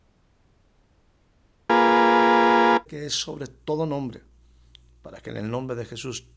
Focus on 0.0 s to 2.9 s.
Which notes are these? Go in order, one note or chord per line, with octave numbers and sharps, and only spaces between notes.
A#3 F4 G#4 B4